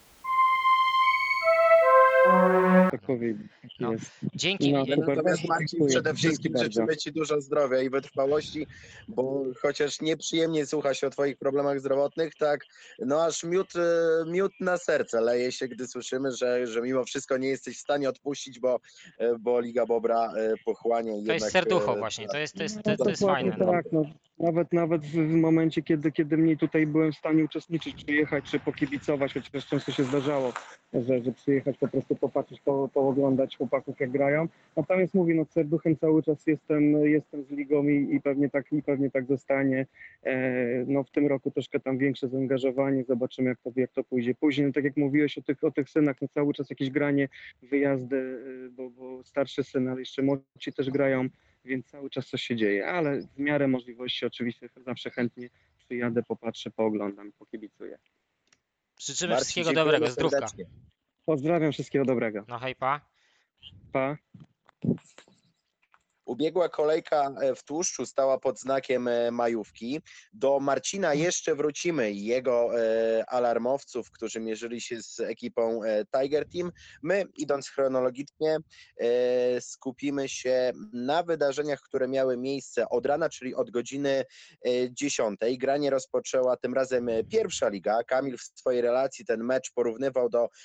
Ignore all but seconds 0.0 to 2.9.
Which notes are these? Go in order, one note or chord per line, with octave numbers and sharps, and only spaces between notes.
C6
C#7
E5
C5
F#3